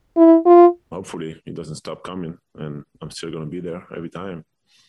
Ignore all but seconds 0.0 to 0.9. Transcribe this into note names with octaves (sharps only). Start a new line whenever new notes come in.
E4
F4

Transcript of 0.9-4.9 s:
Hopefully, he doesn't stop coming, and I'm still gonna be there every time.